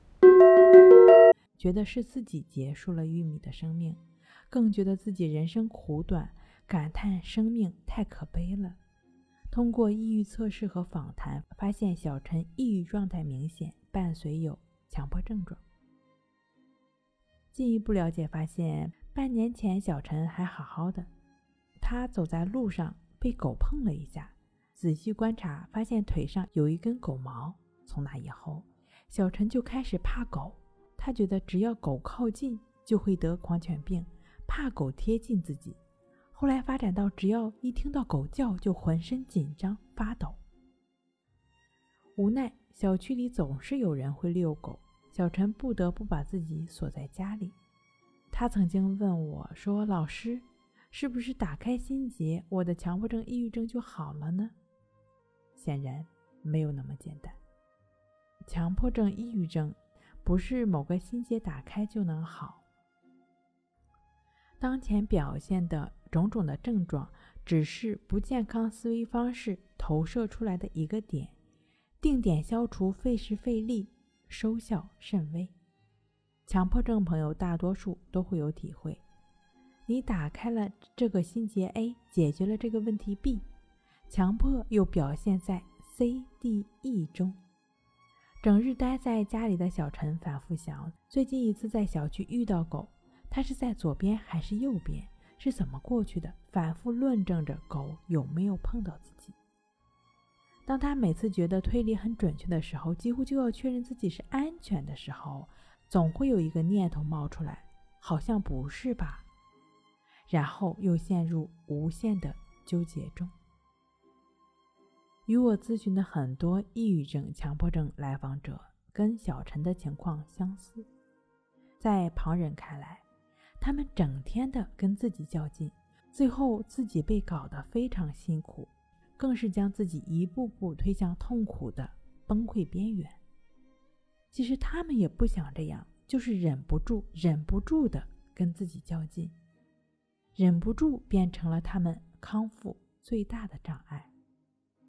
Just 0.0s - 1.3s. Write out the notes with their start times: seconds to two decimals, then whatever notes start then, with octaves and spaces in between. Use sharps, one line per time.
0.23 F#4
0.40 E5
0.57 F#4
0.73 F#4
0.91 A#4
1.08 E5